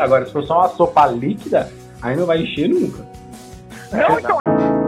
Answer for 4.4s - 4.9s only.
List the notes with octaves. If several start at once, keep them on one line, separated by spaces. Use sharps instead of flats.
E2 C#3 E3 A3 D#4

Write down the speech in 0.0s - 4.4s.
Agora, se for só uma sopa líquida, aí não vai encher nunca. Não, então